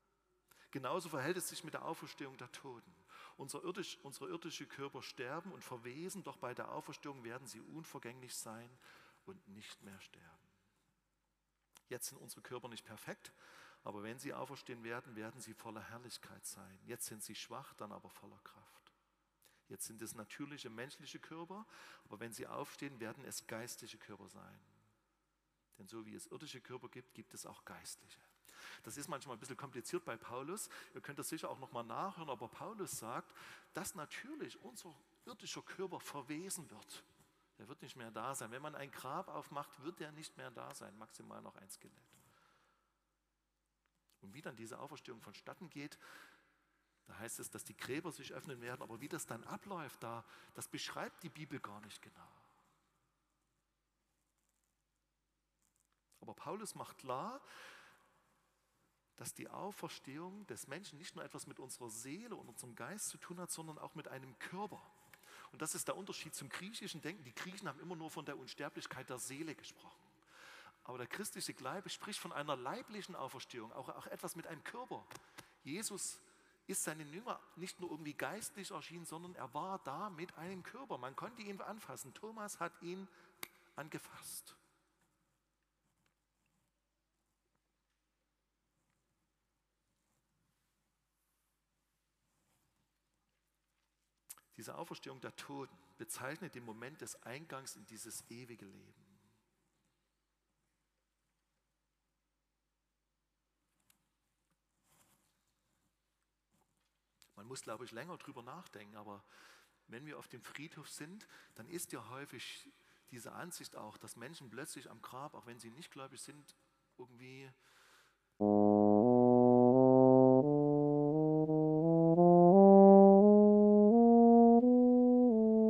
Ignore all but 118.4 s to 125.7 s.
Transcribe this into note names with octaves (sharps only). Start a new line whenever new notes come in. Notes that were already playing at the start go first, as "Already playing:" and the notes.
Already playing: G#2
B2
C3
D3
D#3
D#3
E3
F3
G3
G#3
A#3
B3
A3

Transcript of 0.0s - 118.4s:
Genauso verhält es sich mit der Auferstehung der Toten. Unser irdisch, unsere irdische Körper sterben und verwesen, doch bei der Auferstehung werden sie unvergänglich sein und nicht mehr sterben. Jetzt sind unsere Körper nicht perfekt, aber wenn sie auferstehen werden, werden sie voller Herrlichkeit sein. Jetzt sind sie schwach, dann aber voller Kraft. Jetzt sind es natürliche menschliche Körper, aber wenn sie aufstehen, werden es geistliche Körper sein. Denn so wie es irdische Körper gibt, gibt es auch geistliche. Das ist manchmal ein bisschen kompliziert bei Paulus. Ihr könnt das sicher auch nochmal nachhören, aber Paulus sagt, dass natürlich unser irdischer Körper verwesen wird. Er wird nicht mehr da sein. Wenn man ein Grab aufmacht, wird er nicht mehr da sein, maximal noch ein Skelett. Und wie dann diese Auferstehung vonstatten geht, da heißt es, dass die Gräber sich öffnen werden, aber wie das dann abläuft, da, das beschreibt die Bibel gar nicht genau. Aber Paulus macht klar, dass die Auferstehung des Menschen nicht nur etwas mit unserer Seele und unserem Geist zu tun hat, sondern auch mit einem Körper. Und das ist der Unterschied zum griechischen Denken. Die Griechen haben immer nur von der Unsterblichkeit der Seele gesprochen. Aber der christliche Glaube spricht von einer leiblichen Auferstehung, auch, auch etwas mit einem Körper. Jesus ist seinen Jünger nicht nur irgendwie geistlich erschienen, sondern er war da mit einem Körper. Man konnte ihn anfassen. Thomas hat ihn angefasst. Diese Auferstehung der Toten bezeichnet den Moment des Eingangs in dieses ewige Leben. Man muss, glaube ich, länger drüber nachdenken, aber wenn wir auf dem Friedhof sind, dann ist ja häufig diese Ansicht auch, dass Menschen plötzlich am Grab, auch wenn sie nicht gläubig sind, irgendwie